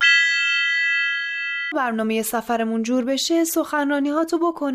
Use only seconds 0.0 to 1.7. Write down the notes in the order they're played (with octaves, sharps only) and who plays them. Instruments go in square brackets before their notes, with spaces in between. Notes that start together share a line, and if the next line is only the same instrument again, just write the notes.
[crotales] F6 G#6 B6 E7 G7